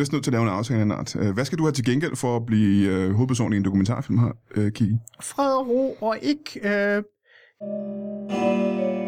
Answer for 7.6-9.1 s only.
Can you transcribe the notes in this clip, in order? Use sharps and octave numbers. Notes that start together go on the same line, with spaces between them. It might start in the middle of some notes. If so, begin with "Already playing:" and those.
Already playing: C#2 G3 D#5
D#5
A#2 G3 B3 E4
C#5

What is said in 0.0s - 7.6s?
næsten nødt til at lave en aftale af en art. Øh, Hvad skal du have til gengæld for at blive øh, hovedperson i en dokumentarfilm her, øh, Kiki? fred og ro og ikke øh,